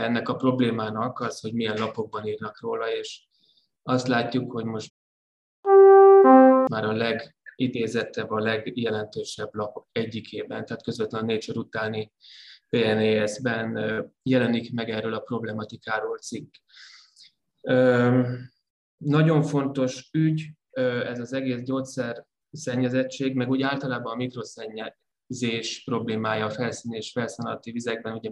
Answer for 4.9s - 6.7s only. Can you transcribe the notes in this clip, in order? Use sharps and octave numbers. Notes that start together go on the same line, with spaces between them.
G4
C4